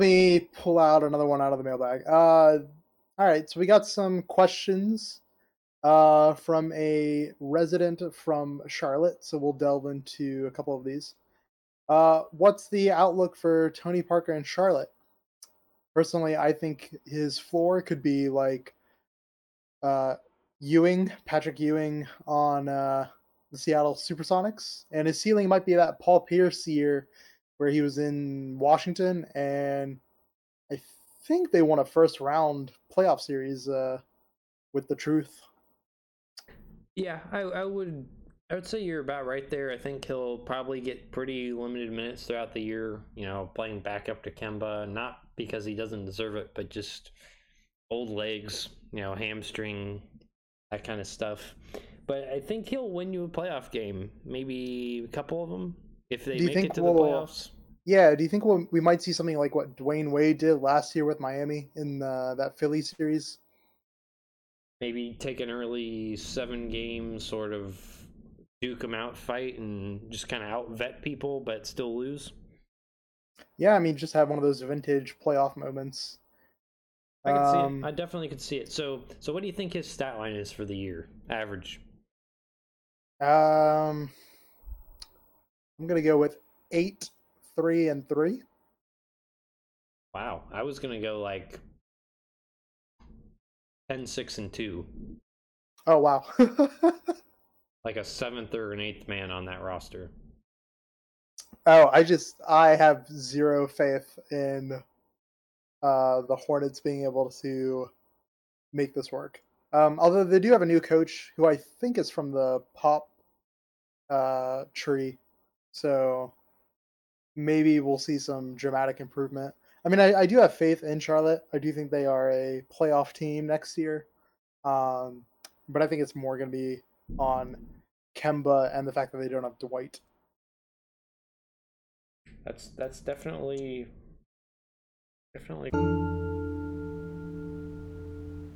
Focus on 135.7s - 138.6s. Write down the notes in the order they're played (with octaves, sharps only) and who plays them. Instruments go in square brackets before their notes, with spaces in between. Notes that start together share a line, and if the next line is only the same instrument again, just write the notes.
[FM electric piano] F2 E3 D4 A4 F6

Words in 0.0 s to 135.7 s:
me pull out another one out of the mailbag. Uh, all right, so we got some questions uh from a resident from Charlotte. So we'll delve into a couple of these. Uh, what's the outlook for Tony Parker in Charlotte? Personally, I think his floor could be like uh, Ewing, Patrick Ewing on uh, the Seattle Supersonics, and his ceiling might be that Paul Pierce year where he was in Washington, and I think they won a first round playoff series uh, with the Truth. Yeah, I, I would I would say you're about right there. I think he'll probably get pretty limited minutes throughout the year, you know, playing backup to Kemba, not because he doesn't deserve it, but just old legs, you know, hamstring, that kind of stuff. But I think he'll win you a playoff game, maybe a couple of them if they make it to we'll, the playoffs. Yeah, do you think we'll, we might see something like what Dwyane Wade did last year with Miami in uh, that Philly series? Maybe take an early seven game sort of duke them out fight and just kind of out vet people but still lose. Yeah, I mean, just have one of those vintage playoff moments. I can um, see it. Um, I definitely could see it. So, so what do you think his stat line is for the year, average? Um, I'm gonna go with eight, three, and three. Wow, I was gonna go like 10, 6, and two. Oh wow. like a seventh or an eighth man on that roster. Oh, I just I have zero faith in uh, the Hornets being able to make this work. Um, although they do have a new coach who I think is from the pop uh, tree, so maybe we'll see some dramatic improvement. I mean, I, I do have faith in Charlotte. I do think they are a playoff team next year, um, but I think it's more going to be on Kemba and the fact that they don't have Dwight. That's that's definitely definitely